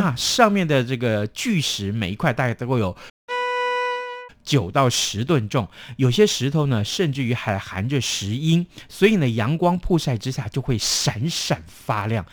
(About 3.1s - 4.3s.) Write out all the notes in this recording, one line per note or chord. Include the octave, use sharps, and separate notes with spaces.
B4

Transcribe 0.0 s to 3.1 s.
那上面的这个巨石，每一块大概都会有